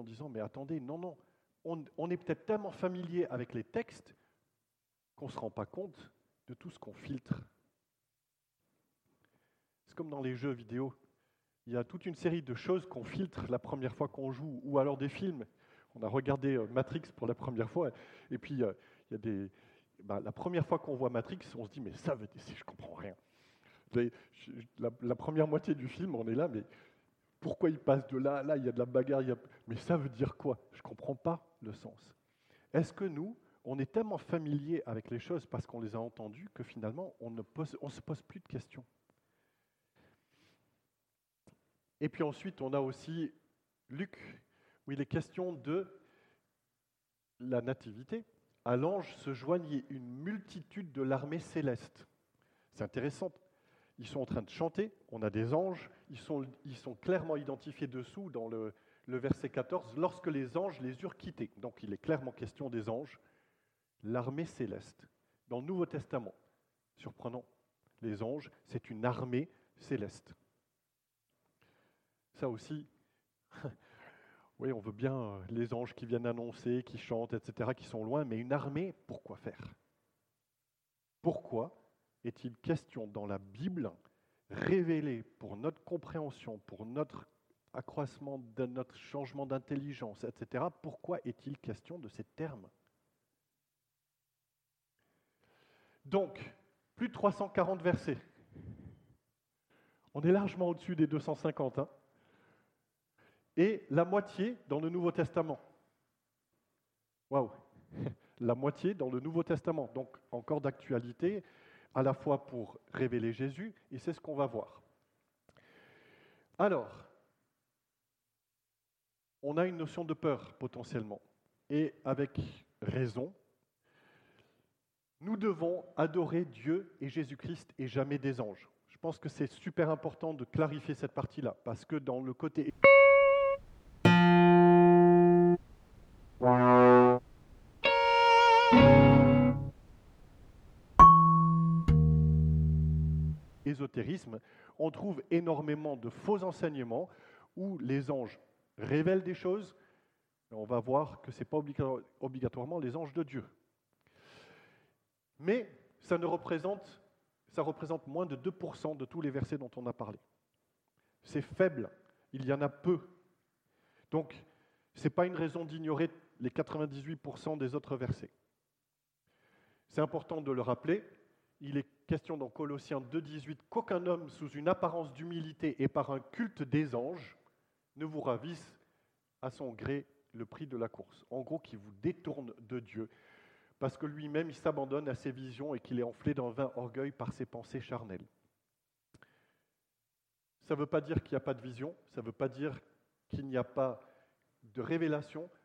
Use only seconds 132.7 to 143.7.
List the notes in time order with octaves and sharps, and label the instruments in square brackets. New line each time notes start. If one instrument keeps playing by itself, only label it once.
[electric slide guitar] C#5
[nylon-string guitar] F3
[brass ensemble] B2
[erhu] A#4 [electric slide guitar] C#5
[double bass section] G#1 C#3 C#4 [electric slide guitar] B3 C#5
[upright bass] E3 [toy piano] C#6
[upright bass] D#2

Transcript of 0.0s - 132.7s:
disant, mais attendez, non, non, on, est peut-être tellement familier avec les textes qu'on ne se rend pas compte de tout ce qu'on filtre. C'est comme dans les jeux vidéo. Il y a toute une série de choses qu'on filtre la première fois qu'on joue, ou alors des films. On a regardé euh, Matrix pour la première fois, et puis euh, il y a des. Bah, la première fois qu'on voit Matrix, on se dit mais ça veut dire, je comprends rien. La, première moitié du film, on est là, mais pourquoi il passe de là à là Il y a de la bagarre, mais ça veut dire quoi? Je ne comprends pas le sens. Est-ce que nous, on est tellement familier avec les choses parce qu'on les a entendues que finalement on ne on se pose plus de questions? Et puis ensuite, on a aussi Luc où il est question de la nativité. À l'ange se joignait une multitude de l'armée céleste. C'est intéressant. Ils sont en train de chanter, on a des anges, ils sont, ils sont clairement identifiés dessous dans le, le verset 14, lorsque les anges les eurent quittés. Donc il est clairement question des anges, l'armée céleste. Dans le Nouveau Testament, surprenant, les anges, c'est une armée céleste. Ça aussi, Oui, on veut bien euh, les anges qui viennent annoncer, qui chantent, etc., qui sont loin, mais une armée, pourquoi faire? Pourquoi est-il question dans la Bible, révélée pour notre compréhension, pour notre accroissement, notre changement d'intelligence, etc., pourquoi est-il question de ces termes? Donc, plus de 340 versets. On est largement au-dessus des 250. Hein et la moitié dans le Nouveau Testament. Waouh La moitié dans le Nouveau Testament. Donc encore d'actualité, à la fois pour révéler Jésus, et c'est ce qu'on va voir. Alors, on a une notion de peur potentiellement, et avec raison. Nous devons adorer Dieu et Jésus-Christ et jamais des anges. Je pense que c'est super important de clarifier cette partie-là, parce que dans le côté